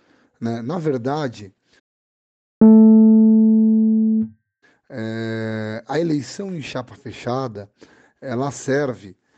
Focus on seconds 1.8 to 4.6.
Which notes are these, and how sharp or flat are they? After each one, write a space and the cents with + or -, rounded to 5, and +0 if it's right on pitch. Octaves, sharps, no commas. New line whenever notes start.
A3 +0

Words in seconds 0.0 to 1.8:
Né? Na verdade,